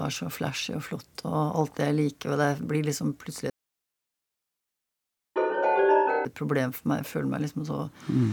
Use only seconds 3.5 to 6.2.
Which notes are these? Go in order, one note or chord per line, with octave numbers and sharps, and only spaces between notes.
E4 F#4 G#4 A4 C5 D#5
C#4 E4 C#5
C5 D#5 F#5 G5 A5
G4 C5 D5
D#4 D5 D#5 A#5
C#4 A#4 F#5 G5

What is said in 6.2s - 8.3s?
et problem for meg. Jeg føler meg liksom så